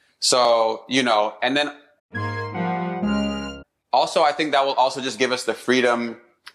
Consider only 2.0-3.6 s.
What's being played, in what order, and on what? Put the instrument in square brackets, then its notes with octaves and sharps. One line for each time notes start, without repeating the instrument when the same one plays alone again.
[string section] G#2 A#3 C6 [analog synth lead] G#6
[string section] F3 G3 [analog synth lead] F#5
[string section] C#2 F6 [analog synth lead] G#3